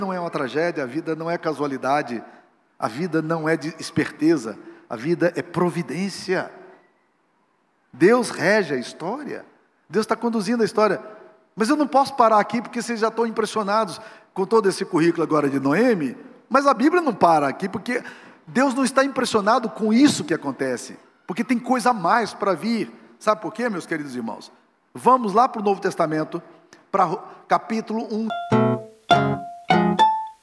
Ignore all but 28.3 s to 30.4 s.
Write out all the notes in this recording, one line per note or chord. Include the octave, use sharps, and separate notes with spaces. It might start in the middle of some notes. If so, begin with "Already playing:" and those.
Already playing: F5
B2 A3
F#2 C#3 G#3 F5
F#2 F3 G#3 F#5
A5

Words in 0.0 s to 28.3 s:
não é uma tragédia, a vida não é casualidade, a vida não é esperteza, a vida é providência. Deus rege a história, Deus está conduzindo a história. Mas eu não posso parar aqui porque vocês já estão impressionados com todo esse currículo agora de Noemi, mas a Bíblia não para aqui porque Deus não está impressionado com isso que acontece, porque tem coisa a mais para vir. Sabe por quê, meus queridos irmãos? Vamos lá para o Novo Testamento, para capítulo 1